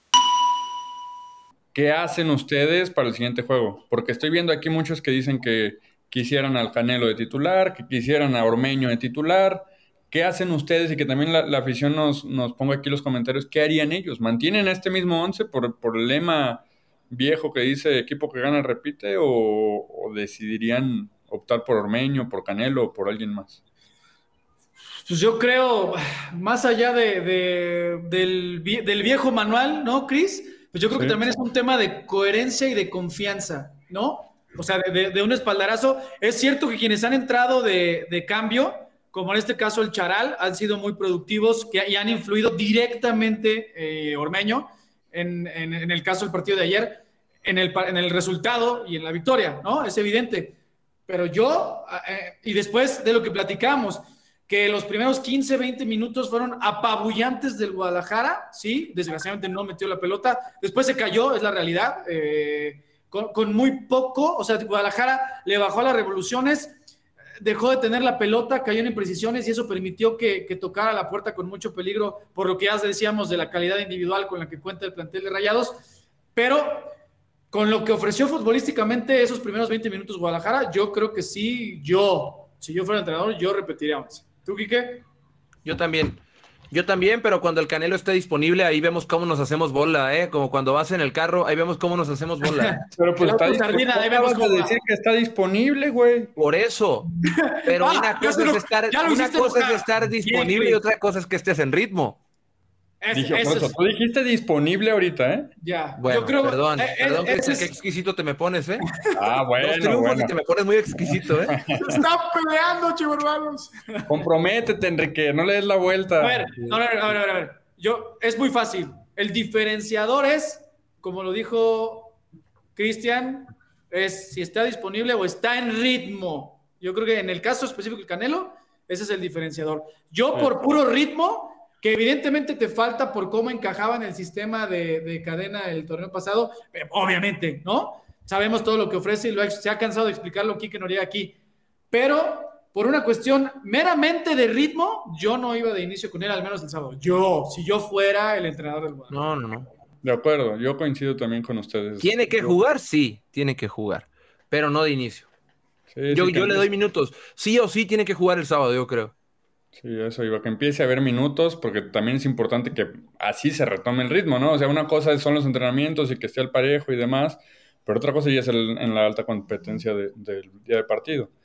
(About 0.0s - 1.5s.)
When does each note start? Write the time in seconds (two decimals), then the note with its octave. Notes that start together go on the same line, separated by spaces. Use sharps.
0.14 B5 F#7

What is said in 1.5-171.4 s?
¿Qué hacen ustedes para el siguiente juego? Porque estoy viendo aquí muchos que dicen que quisieran al Canelo de titular, que quisieran a Ormeño de titular. ¿Qué hacen ustedes? Y que también la, afición nos, nos, ponga aquí los comentarios. ¿Qué harían ellos? ¿Mantienen a este mismo 11 por, por el lema viejo que dice equipo que gana repite o, decidirían optar por Ormeño, por Canelo o por alguien más? Pues yo creo, más allá de, del, viejo manual, ¿no, Cris? Pues yo creo que también es un tema de coherencia y de confianza, ¿no? O sea, de, un espaldarazo. Es cierto que quienes han entrado de, cambio, como en este caso el Charal, han sido muy productivos que, y han influido directamente eh, Ormeño en, el caso del partido de ayer, en el, en el resultado y en la victoria, ¿no? Es evidente. Pero yo, eh, y después de lo que platicamos, que los primeros 15, 20 minutos fueron apabullantes del Guadalajara, sí, desgraciadamente no metió la pelota, después se cayó, es la realidad, eh, con, con, muy poco, o sea, Guadalajara le bajó a las revoluciones, dejó de tener la pelota, cayó en imprecisiones y eso permitió que, tocara la puerta con mucho peligro, por lo que ya decíamos de la calidad individual con la que cuenta el plantel de Rayados. Pero con lo que ofreció futbolísticamente esos primeros 20 minutos Guadalajara, yo creo que sí, yo, si yo fuera entrenador, yo repetiría más. ¿Tú, Quique? Yo también. Yo también, pero cuando el Canelo esté disponible, ahí vemos cómo nos hacemos bola, ¿eh? Como cuando vas en el carro, ahí vemos cómo nos hacemos bola. pero pues está sardina, ahí vemos cómo decir que está disponible, güey. Por eso. Pero una cosa, es estar, una cosa es estar disponible y otra cosa es que estés en ritmo. Dije, eso, tú dijiste disponible ahorita, ¿eh? Ya. Bueno, yo creo, perdón, eh, perdón, eh, qué exquisito te me pones, ¿eh? Ah, bueno, bueno. te me pones muy exquisito, ¿eh? Se están peleando, chivermanos. Comprométete, Enrique, no le des la vuelta. A ver, a ver, a ver, a ver. Yo, es muy fácil. El diferenciador es, como lo dijo Cristian, es si está disponible o está en ritmo. Yo creo que en el caso específico del Canelo, ese es el diferenciador. Yo por puro ritmo, que evidentemente te falta por cómo encajaba en el sistema de, cadena el torneo pasado, eh, obviamente, ¿no? Sabemos todo lo que ofrece y lo se ha cansado de explicarlo Quique Noriega aquí. Pero por una cuestión meramente de ritmo, yo no iba de inicio con él, al menos el sábado. Yo, si yo fuera el entrenador del Guadalajara. No, no, no. De acuerdo, yo coincido también con ustedes. ¿Tiene que jugar? Sí, tiene que jugar, pero no de inicio. yo, yo le doy minutos. Sí o sí tiene que jugar el sábado, yo creo. Sí, eso iba, que empiece a haber minutos, porque también es importante que así se retome el ritmo, ¿no? O sea, una cosa son los entrenamientos y que esté al parejo y demás, pero otra cosa ya es en la alta competencia del día de partido.